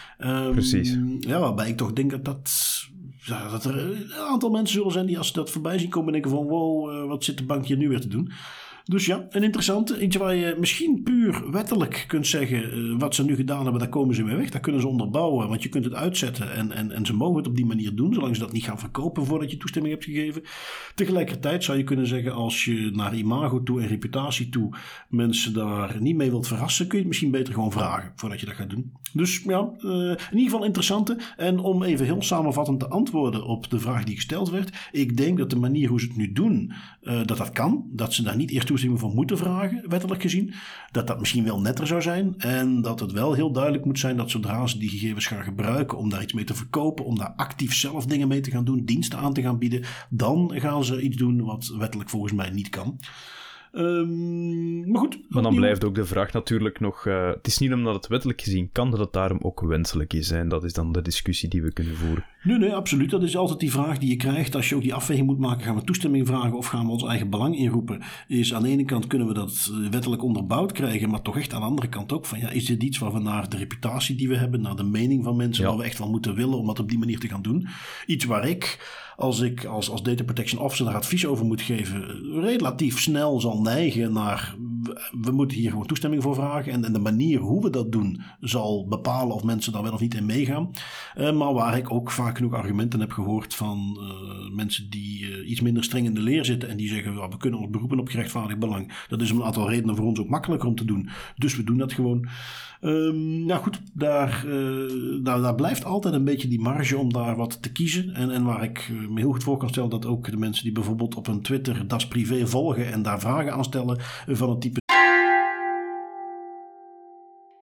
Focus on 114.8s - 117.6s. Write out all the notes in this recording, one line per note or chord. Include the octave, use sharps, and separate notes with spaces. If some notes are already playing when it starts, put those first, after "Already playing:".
F4 G4 G#5